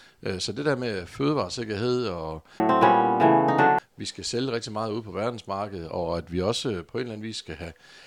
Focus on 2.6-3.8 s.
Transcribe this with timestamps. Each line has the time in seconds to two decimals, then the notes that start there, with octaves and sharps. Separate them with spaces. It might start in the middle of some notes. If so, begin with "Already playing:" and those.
Already playing: A2 F#3 A3
2.69 C4
2.81 A#2 G3 B3 C#4
3.20 C#3 E3 A3
3.48 D#4
3.58 D3 F#3 D4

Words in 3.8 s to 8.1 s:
vi skal sælge rigtig meget ud på verdensmarkedet, og at vi også øh, på en eller anden vis skal have